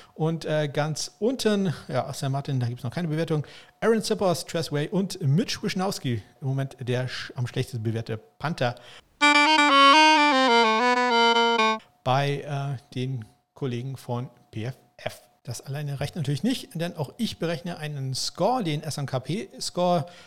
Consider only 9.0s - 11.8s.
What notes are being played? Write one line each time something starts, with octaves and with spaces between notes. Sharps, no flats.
D4
D4
D#4
D4
C#4
D#4
D4
C4
A#3
A3
B3
B3
A#3
A#3
A3